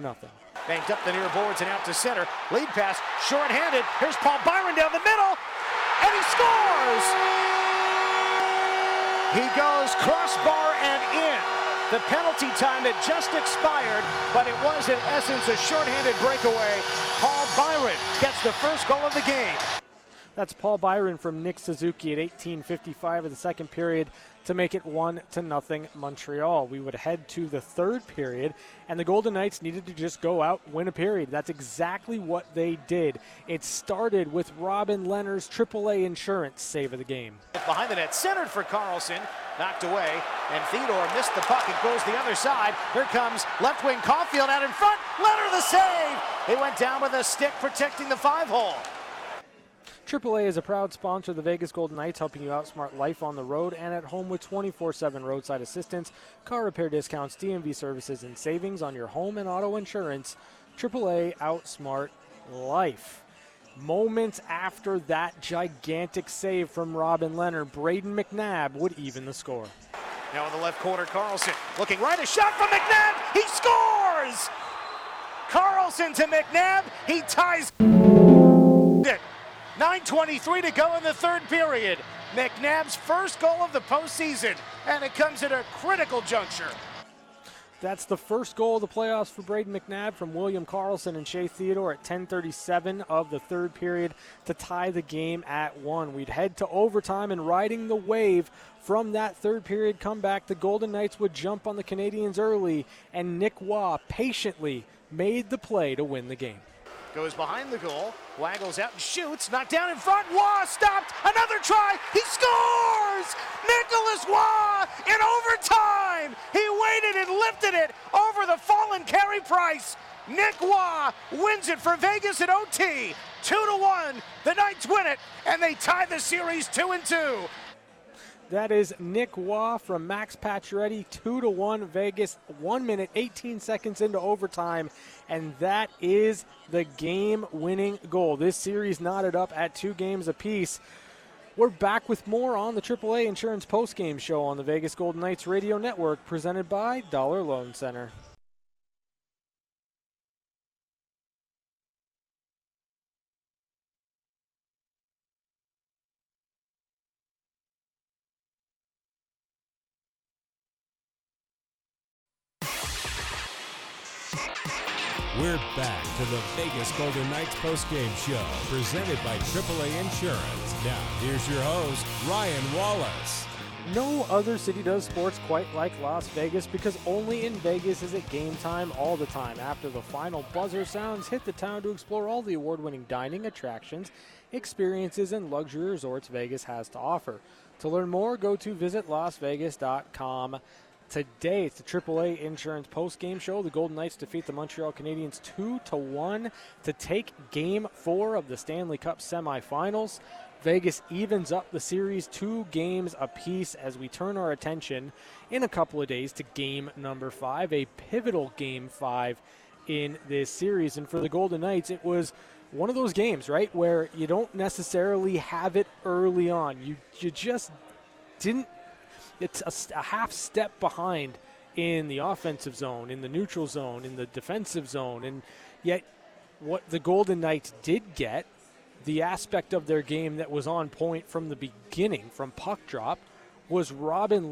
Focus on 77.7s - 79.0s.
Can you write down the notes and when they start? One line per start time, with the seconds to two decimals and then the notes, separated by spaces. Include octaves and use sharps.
77.80 A3
77.92 F#3
78.04 G#3
78.16 F3
78.28 C4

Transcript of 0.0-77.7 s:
nothing. Banked up the near boards and out to center. Lead pass, short-handed. Here's Paul Byron down the middle, and he scores! He goes crossbar and in. The penalty time had just expired, but it was in essence a short-handed breakaway. Paul Byron gets the first goal of the game. That's Paul Byron from Nick Suzuki at 18:55 of the second period to make it one to nothing Montreal. We would head to the third period, and the Golden Knights needed to just go out win a period. That's exactly what they did. It started with Robin Lehner's AAA insurance save of the game. Behind the net, centered for Karlsson, knocked away, and Theodore missed the puck. It goes the other side. Here comes left wing Caufield out in front. Lehner the save. He went down with a stick protecting the five hole. AAA is a proud sponsor of the Vegas Golden Knights, helping you outsmart life on the road and at home with 24 7 roadside assistance, car repair discounts, DMV services, and savings on your home and auto insurance. AAA outsmart life. Moments after that gigantic save from Robin Lehner, Brayden McNabb would even the score. Now in the left corner, Karlsson looking right, a shot from McNabb. He scores! Karlsson to McNabb. He ties